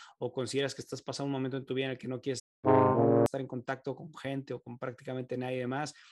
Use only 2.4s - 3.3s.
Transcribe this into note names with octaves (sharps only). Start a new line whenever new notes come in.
G#2 C3
A#2 C#3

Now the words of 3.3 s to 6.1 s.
estar en contacto con gente o con prácticamente nadie más,